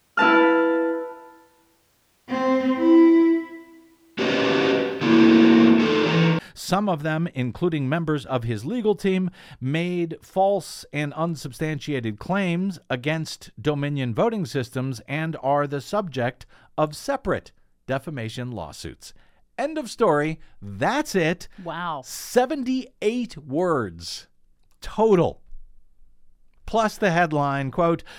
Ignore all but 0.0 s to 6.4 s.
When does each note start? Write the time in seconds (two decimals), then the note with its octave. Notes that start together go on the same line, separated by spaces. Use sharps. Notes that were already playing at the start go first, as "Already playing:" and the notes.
0.17 E4 B4 A5 F6
2.29 C4
2.78 E4
4.19 C#4 F#4 G4 B4 C#5 D#5
5.01 A3 A#3 C4 E4 F#4
5.80 D#4 F4 A4
6.06 E3 D#4 A#5